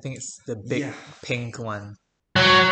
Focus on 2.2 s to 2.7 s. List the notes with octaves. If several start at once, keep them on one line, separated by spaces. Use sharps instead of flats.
F#3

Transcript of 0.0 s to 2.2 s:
think it's the big Yeah. pink one.